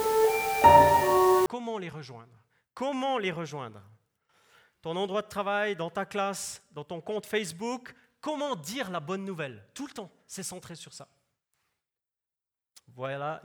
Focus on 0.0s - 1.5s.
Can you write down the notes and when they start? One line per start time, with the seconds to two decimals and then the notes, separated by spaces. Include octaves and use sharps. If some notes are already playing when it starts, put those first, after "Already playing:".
Already playing: A4
0.26 G5
0.64 D5 A#5
1.01 F#4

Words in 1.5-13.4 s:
Comment les rejoindre? Comment les rejoindre? Ton endroit de travail, dans ta classe, dans ton compte Facebook, comment dire la bonne nouvelle? Tout le temps, c'est centré sur ça. Voilà